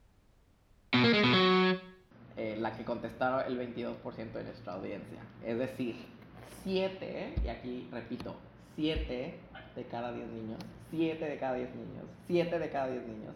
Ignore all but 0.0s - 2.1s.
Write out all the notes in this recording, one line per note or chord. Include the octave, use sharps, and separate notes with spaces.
B2
A#3
G#3
B2
F#3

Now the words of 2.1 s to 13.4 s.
eh, la que contestaron el 22% de nuestra audiencia. Es decir, 7, y aquí repito, 7 de cada 10 niños, 7 de cada 10 niños, 7 de cada 10 niños.